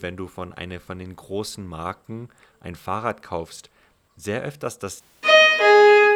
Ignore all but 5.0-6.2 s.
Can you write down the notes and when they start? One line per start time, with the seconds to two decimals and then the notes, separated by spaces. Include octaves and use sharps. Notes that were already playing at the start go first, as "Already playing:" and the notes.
5.24 D#5
5.60 G#4